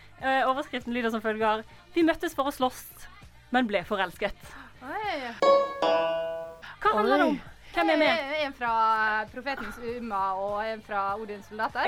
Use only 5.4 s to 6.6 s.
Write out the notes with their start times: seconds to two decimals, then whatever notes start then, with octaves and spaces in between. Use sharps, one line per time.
5.42 C#5
5.82 E3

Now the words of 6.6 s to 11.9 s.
Hva handler det om? Hvem er med? En fra Profetens Umma og en fra Odins soldater.